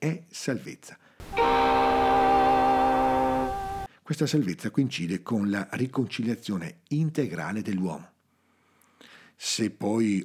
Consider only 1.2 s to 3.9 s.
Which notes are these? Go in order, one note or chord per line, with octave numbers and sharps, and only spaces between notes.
C3 G4 A#4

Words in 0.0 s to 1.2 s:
è salvezza